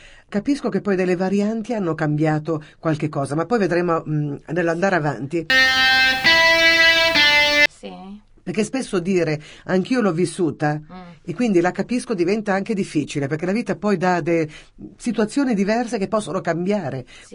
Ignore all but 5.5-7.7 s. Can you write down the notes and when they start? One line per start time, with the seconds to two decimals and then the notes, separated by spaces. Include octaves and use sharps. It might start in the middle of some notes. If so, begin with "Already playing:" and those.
Already playing: C4
6.26 E4
7.16 D4